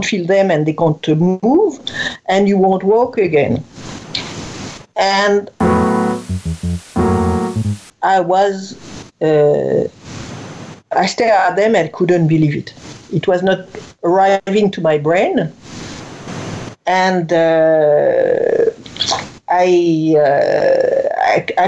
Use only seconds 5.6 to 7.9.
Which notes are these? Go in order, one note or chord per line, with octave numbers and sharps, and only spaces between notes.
F2 A2 F#3 B3
F#2
E2
F2
F2 A2 F#3 A#3
F#2
F2
A2
G#2